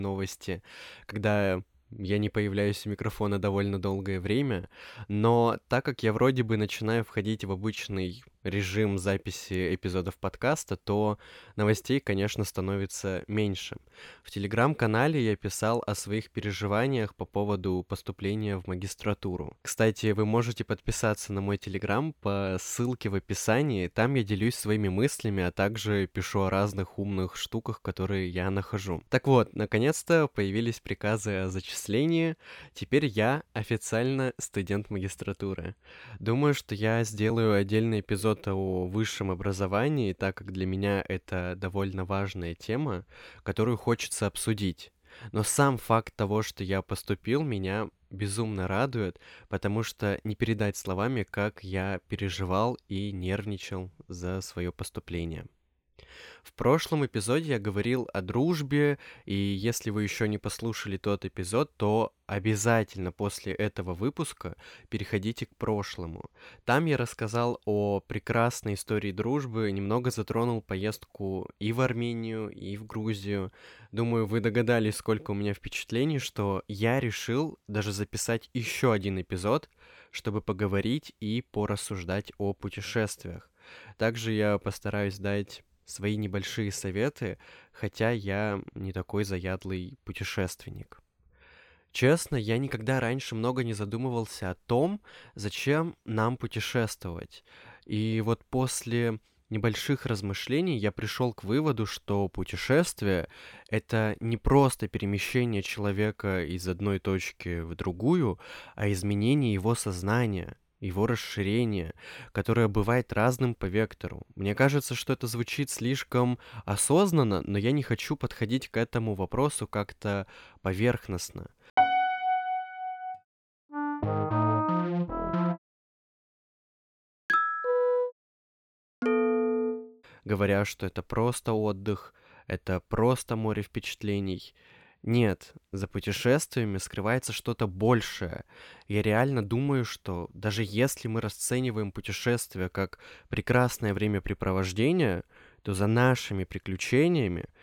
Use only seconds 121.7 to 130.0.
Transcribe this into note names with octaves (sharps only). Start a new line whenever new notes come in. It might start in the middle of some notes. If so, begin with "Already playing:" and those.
F#5
D4
G#2 D#3
A2 D#4
F3
E1 E4
F3
E6 G#6
B4
B3 A4